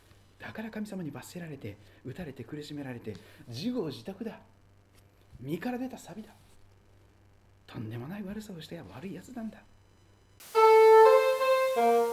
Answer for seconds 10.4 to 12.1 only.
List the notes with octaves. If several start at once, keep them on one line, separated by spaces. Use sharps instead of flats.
A4
C5
C5
A#3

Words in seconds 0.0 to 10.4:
だから神様に罰せられて打たれて苦しめられて自業自得だ。身から出たサビだ。とんでもない悪さをして悪いやつなんだ。